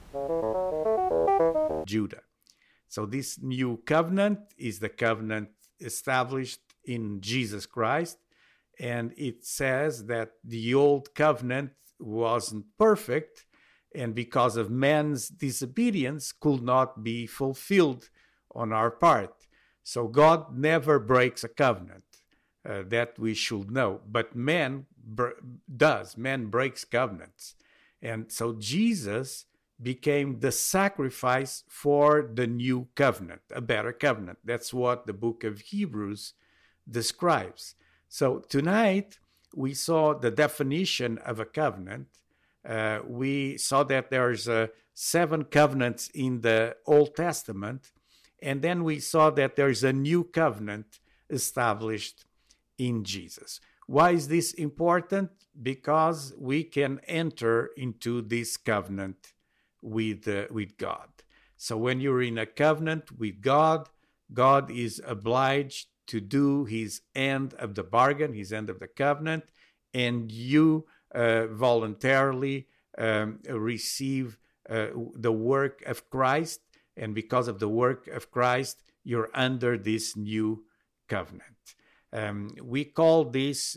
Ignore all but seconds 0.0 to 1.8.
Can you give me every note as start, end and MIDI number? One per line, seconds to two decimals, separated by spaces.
0.14 0.27 49
0.28 0.38 52
0.42 0.50 45
0.54 0.70 54
0.71 0.82 51
0.85 0.93 57
0.97 1.06 66
1.10 1.26 40
1.27 1.37 67
1.39 1.49 52
1.54 1.68 63
1.69 1.81 39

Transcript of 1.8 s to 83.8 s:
Judah. So, this new covenant is the covenant established in Jesus Christ. And it says that the old covenant wasn't perfect and because of man's disobedience could not be fulfilled on our part. So God never breaks a covenant. Uh, that we should know. But man br- does. Man breaks covenants. And so Jesus became the sacrifice for the new covenant, a better covenant. That's what the book of Hebrews describes. So tonight, we saw the definition of a covenant. Uh, we saw that there's uh, seven covenants in the Old Testament, and then we saw that there's a new covenant established in Jesus. Why is this important? Because we can enter into this covenant with, uh, with God. So when you're in a covenant with God, God is obliged to do his end of the bargain, his end of the covenant, and you uh, voluntarily um, receive uh, the work of Christ. And because of the work of Christ, you're under this new covenant. Um, we call this